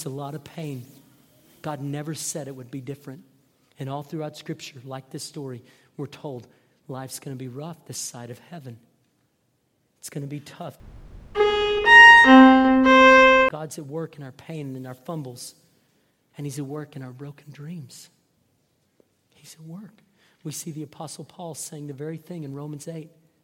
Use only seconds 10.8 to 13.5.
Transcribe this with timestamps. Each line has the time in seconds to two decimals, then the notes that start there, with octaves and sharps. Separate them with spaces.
11.36 G#4
11.86 A#5
12.26 C4
12.85 C5